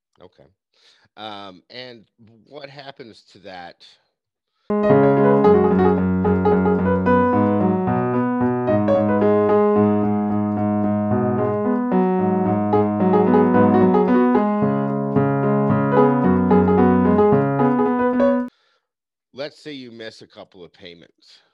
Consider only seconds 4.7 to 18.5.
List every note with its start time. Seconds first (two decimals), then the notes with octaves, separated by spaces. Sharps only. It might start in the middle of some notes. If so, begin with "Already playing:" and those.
Already playing: G#3
4.83 D#5
4.90 C#3
5.03 C#5
5.17 G#3
5.24 B4
5.44 F#2 G#4
5.54 F#4
5.64 G#4
5.71 F#2
5.79 F#4
5.85 G#4
5.98 F#2
6.24 F#2 G#4
6.45 G#4
6.52 F#2
6.65 G#4
6.79 F#2
6.85 B4
7.06 B3 B4
7.33 G#2
7.60 F#3
7.87 B2
8.14 B3
8.40 B2
8.67 G#2 D#5
8.88 C#5
8.94 G#2
9.09 B4
9.21 G#3
9.49 G#3 G#4
9.76 G#2
10.03 G#2
10.30 G#2
10.57 G#2
10.84 G#2
11.11 B2
11.38 G#3
11.65 B3
11.91 F#3
12.19 G#2
12.45 G#2
12.73 G#2 G#4
13.00 F#3
13.13 G#4
13.27 B3
13.34 G#4
13.54 G#2 B4
13.74 F#4
13.81 F#3
13.94 G#4
14.08 B3
14.14 F#4
14.35 G#3 G#4
14.62 C#3
14.89 G#3
15.16 C#3
15.43 G#3
15.70 C#3
15.92 B4
15.97 B3 G#4
16.24 F#2 F#4
16.50 F#2 G#4
16.68 G#4
16.77 B3 F#4
17.05 G#3
17.18 G#4
17.32 C#3
17.59 B3 G#4
17.79 G#4
17.86 B3
17.99 B4
18.13 B3
18.20 C#5